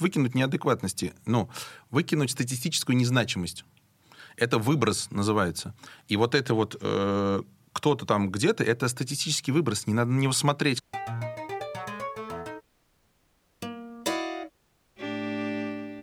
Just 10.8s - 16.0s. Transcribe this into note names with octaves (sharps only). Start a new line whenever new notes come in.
G4
A#2
D#4
D#4
G4
D5
F#3
G#3
C#5
A3
E2
D#4
A#3
E4 F#4 D5 D#5 F5 F#5
A2 D4 G4